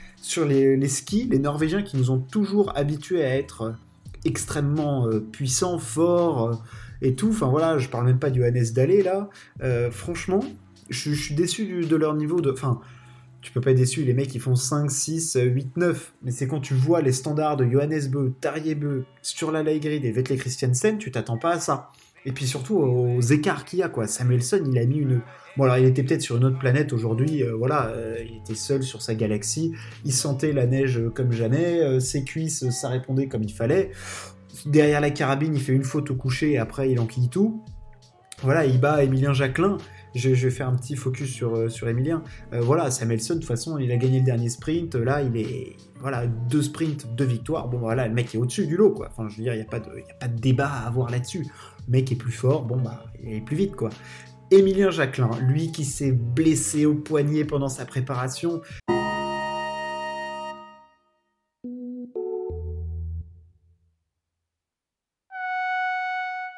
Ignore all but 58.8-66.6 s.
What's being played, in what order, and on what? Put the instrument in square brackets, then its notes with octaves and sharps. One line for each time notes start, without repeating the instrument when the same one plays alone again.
[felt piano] C#2 [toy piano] F4 F#5 [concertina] D#5 A#5
[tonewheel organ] B3
F#4 A4
E2
[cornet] F#5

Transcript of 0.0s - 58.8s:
sur les, skis, les Norvégiens qui nous ont toujours habitués à être euh, extrêmement euh, puissants, forts euh, et tout. Enfin voilà, je parle même pas du Hannes Dallé là. franchement, je, je, suis déçu de leur niveau de. Enfin, tu peux pas être déçu, les mecs ils font 5, 6, 8, 9. Mais c'est quand tu vois les standards de Johannes Beu, Beu, sur la Grid et Vettel Christiansen, tu t'attends pas à ça. Et puis surtout aux écarts qu'il y a, quoi. Samuelson, il a mis une. Bon, alors il était peut-être sur une autre planète aujourd'hui, euh, voilà, euh, il était seul sur sa galaxie, il sentait la neige comme jamais, euh, ses cuisses, ça répondait comme il fallait. Derrière la carabine, il fait une faute au coucher et après il enquille tout. Voilà, il bat Emilien Jacquelin je, vais faire un petit focus sur, euh, sur Emilien. Euh, voilà, Samuelson, de toute façon, il a gagné le dernier sprint. Là, il est. Voilà, deux sprints, deux victoires. Bon, voilà, le mec est au-dessus du lot, quoi. Enfin, je veux dire, il n'y a, pas de, a pas de débat à avoir là-dessus. Le mec est plus fort, bon, bah, il est plus vite, quoi. Emilien Jacquelin, lui qui s'est blessé au poignet pendant sa préparation.